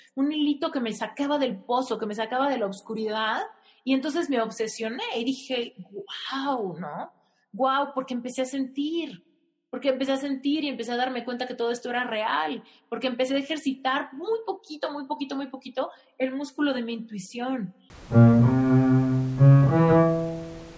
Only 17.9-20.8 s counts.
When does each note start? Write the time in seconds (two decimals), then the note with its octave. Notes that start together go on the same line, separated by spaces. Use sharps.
18.11 A#2
18.44 C3
19.39 C#3
19.69 E3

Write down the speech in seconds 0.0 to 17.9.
un hilito que me sacaba del pozo, que me sacaba de la oscuridad. Y entonces me obsesioné y dije, wow, ¿no? Wow, porque empecé a sentir, porque empecé a sentir y empecé a darme cuenta que todo esto era real, porque empecé a ejercitar muy poquito, muy poquito, muy poquito el músculo de mi intuición.